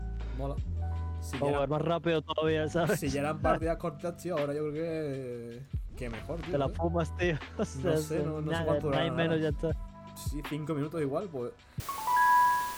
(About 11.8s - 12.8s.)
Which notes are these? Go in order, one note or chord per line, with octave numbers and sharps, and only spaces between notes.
C#6
A5
B5
G#6